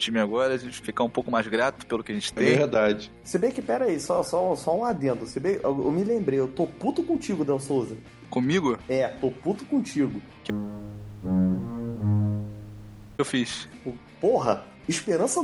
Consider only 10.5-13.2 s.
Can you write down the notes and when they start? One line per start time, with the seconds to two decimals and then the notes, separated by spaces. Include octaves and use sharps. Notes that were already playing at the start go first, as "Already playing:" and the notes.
Already playing: G#2
11.24 F#2
11.60 A#2
11.98 G#2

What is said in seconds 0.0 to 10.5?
time agora, a gente ficar um pouco mais grato pelo que a gente É tem. verdade. Se bem que, pera aí, só, só, só um adendo. Se bem, eu, eu me lembrei, eu tô puto contigo, Del Souza. Comigo, É, tô puto contigo. que